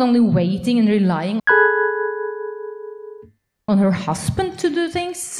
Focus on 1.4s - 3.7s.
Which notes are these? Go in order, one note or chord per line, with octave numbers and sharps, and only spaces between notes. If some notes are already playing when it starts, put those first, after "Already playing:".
G#4 A4 B5 F#6 G#6